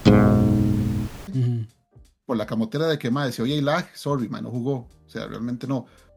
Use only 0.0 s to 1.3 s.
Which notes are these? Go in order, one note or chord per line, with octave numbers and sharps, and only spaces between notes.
F#1 B1 G#2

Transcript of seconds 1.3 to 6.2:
Uh -huh. Por la camotera de que más decía, oye, hay lag, sorry, man, no jugó. O sea, realmente no.